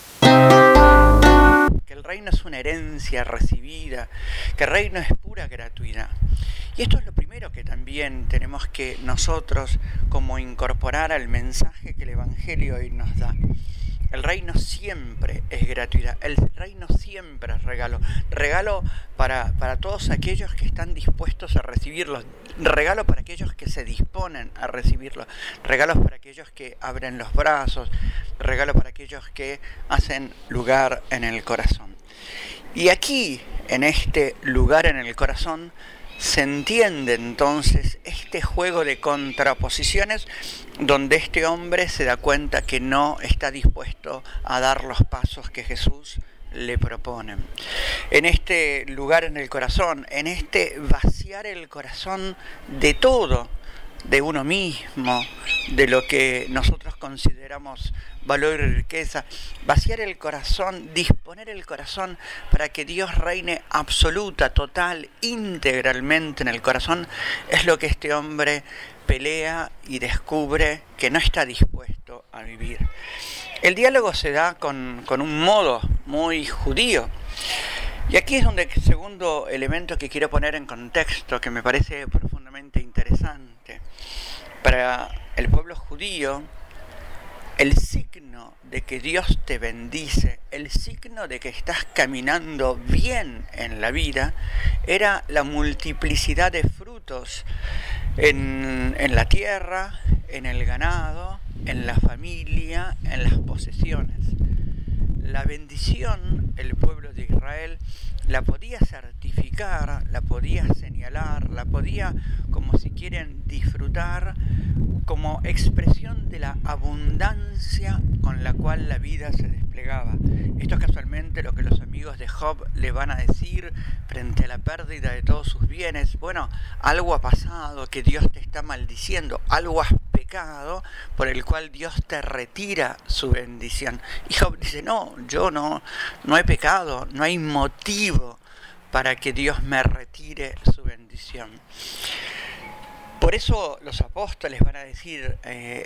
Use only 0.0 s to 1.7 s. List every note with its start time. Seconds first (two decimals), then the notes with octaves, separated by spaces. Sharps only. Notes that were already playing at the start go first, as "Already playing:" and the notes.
0.22 C3 C4 D#4 E5
0.50 G4
0.75 G#1 D4
1.22 D4 F#4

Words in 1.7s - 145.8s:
que el reino es una herencia recibida, que el reino es pura gratuidad. Y esto es lo primero que también tenemos que nosotros como incorporar al mensaje que el Evangelio hoy nos da. El reino siempre es gratuidad, el reino siempre es regalo. Regalo para, para, todos aquellos que están dispuestos a recibirlo, regalo para aquellos que se disponen a recibirlo, regalos para aquellos que abren los brazos, regalo para aquellos que hacen lugar en el corazón. Y aquí, en este lugar en el corazón, se entiende entonces este juego de contraposiciones donde este hombre se da cuenta que no está dispuesto a dar los pasos que Jesús le propone. En este lugar en el corazón, en este vaciar el corazón de todo, de uno mismo, de lo que nosotros consideramos valor y riqueza, vaciar el corazón, disponer el corazón para que Dios reine absoluta, total, integralmente en el corazón, es lo que este hombre pelea y descubre que no está dispuesto a vivir. El diálogo se da con, con un modo muy judío. Y aquí es donde el segundo elemento que quiero poner en contexto, que me parece profundamente interesante. Para el pueblo judío, el signo de que Dios te bendice, el signo de que estás caminando bien en la vida, era la multiplicidad de frutos en, la tierra, en el ganado, en la familia, en las posesiones. La bendición, el pueblo de Israel la podía certificar, la podía señalar, la podía, como si quieren, disfrutar como expresión de la abundancia con la cual la vida se desplegaba. Esto es casualmente lo que los amigos de Job le van a decir frente a la pérdida de todos sus bienes. Bueno, algo ha pasado que Dios te está maldiciendo, algo has pecado por el cual Dios te retira su bendición. Y Job dice, no, yo no, no he pecado, no hay motivo para que Dios me retire su bendición. Por eso los apóstoles van a decir eh,